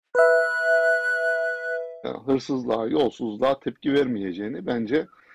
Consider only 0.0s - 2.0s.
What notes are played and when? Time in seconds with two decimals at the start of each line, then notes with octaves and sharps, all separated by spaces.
0.15 B4 E5 F#6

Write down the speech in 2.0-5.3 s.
hırsızlığa, yolsuzluğa tepki vermeyeceğini bence